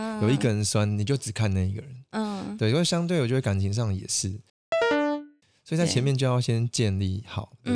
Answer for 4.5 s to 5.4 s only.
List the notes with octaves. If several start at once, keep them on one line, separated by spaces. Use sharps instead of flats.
E5
A#4
D4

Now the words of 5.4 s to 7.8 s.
所以在前面就要先建立好，对。